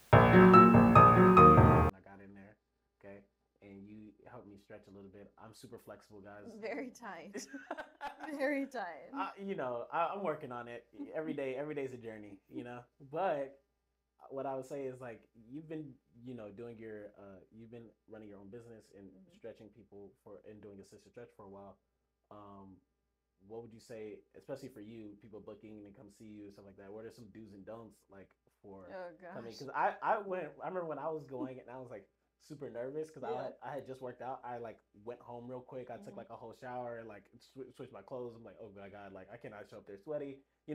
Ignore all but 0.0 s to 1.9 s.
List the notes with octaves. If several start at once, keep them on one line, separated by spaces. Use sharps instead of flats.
A#1
F#3
A#2 E6
A#1
A#1 D#6
F#3
D#2 D#6
E1